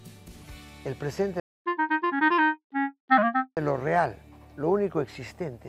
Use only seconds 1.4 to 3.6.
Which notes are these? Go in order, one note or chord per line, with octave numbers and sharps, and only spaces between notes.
F4
D#4
D#4
F4
C#4
D#4
F4
D#4
C#4
C4
G#3
A#3
C4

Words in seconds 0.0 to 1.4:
El presente